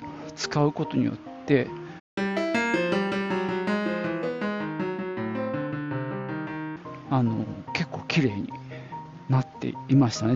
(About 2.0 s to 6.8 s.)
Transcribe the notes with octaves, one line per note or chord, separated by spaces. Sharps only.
G3
E4
A#3
F3
G3
G3
F#3
F#3
G#3
F3
E3
B3
G#3
D#3
F#3
F#3
A2
C4
D3
D3
C3
G3
D#3
D#3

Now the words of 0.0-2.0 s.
使うことによって